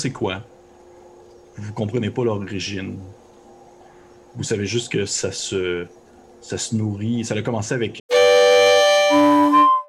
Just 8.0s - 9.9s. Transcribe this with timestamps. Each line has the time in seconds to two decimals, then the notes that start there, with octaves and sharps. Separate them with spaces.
8.11 B4 D5 G5
9.11 D4 B5
9.52 C6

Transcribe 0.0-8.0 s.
c'est quoi. Vous comprenez pas l'origine. Vous savez juste que ça se, ça se nourrit. Ça a commencé avec,